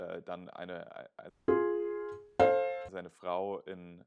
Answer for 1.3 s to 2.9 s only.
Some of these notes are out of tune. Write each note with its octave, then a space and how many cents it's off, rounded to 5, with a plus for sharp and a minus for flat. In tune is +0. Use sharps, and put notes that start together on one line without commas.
F4 +0 G#4 +0
A4 +0 C5 +25 F5 +0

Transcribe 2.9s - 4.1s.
seine Frau in,